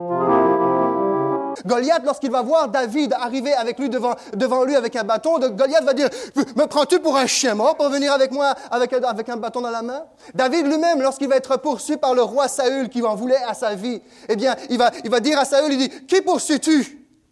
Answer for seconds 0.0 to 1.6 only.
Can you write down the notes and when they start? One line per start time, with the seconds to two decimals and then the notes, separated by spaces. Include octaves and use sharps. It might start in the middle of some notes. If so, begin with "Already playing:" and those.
Already playing: F3
0.10 C3 F4
0.20 G#4
0.27 A#3 E4 G4
0.44 F3
0.62 C3
0.79 A#3
0.96 G3
1.13 C#3
1.31 C#4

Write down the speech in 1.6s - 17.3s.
Goliath, lorsqu'il va voir David arriver avec lui devant, devant lui avec un bâton, Goliath va dire, me prends-tu pour un chien mort pour venir avec moi avec, avec un bâton dans la main? David lui-même, lorsqu'il va être poursuivi par le roi Saül qui en voulait à sa vie, eh bien, il va, il va dire à Saül, il dit, qui poursuis-tu?